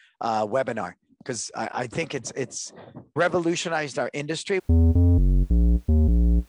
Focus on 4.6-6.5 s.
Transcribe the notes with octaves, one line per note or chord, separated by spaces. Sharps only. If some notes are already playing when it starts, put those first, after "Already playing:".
E2
F2
F#1
A#1
D#2
A#1